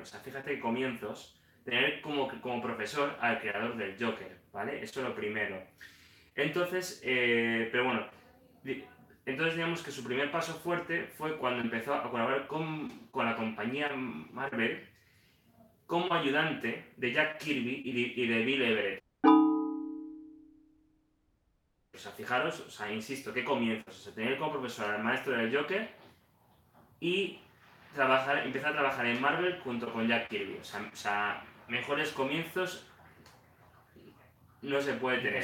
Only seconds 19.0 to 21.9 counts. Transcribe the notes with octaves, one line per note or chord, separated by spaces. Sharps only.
C#4 D#4 A4 G#5 B5 D#6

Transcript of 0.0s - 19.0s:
O sea, fíjate que comienzos, tener como, como profesor al creador del Joker, ¿vale? Eso es lo primero. Entonces, eh, pero bueno, entonces digamos que su primer paso fuerte fue cuando empezó a colaborar con, con la compañía Marvel como ayudante de Jack Kirby y de, Bill Everett.